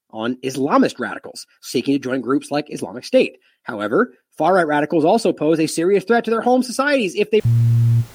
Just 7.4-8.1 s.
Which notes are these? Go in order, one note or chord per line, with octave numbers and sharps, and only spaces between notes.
A#2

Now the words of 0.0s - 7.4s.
on Islamist radicals seeking to join groups like Islamic State. However, far right radicals also pose a serious threat to their home societies if they